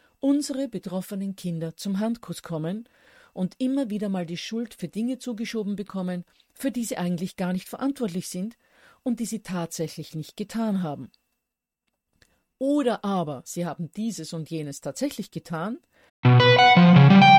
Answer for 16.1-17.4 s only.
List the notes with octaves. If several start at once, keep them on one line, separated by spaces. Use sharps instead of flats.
B2
B4
F#5
F3
C#3
G3
G5